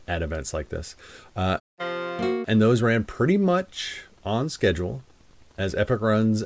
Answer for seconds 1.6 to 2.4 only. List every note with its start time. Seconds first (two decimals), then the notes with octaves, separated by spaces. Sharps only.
1.79 C3 F3
2.19 A#3 F#4